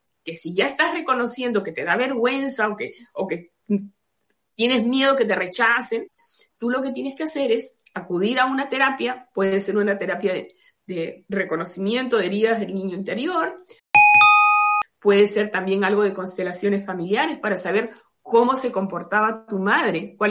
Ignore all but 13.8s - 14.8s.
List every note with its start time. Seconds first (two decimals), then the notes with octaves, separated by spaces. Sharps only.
13.95 G#5 D#7
14.14 D#7
14.21 D#6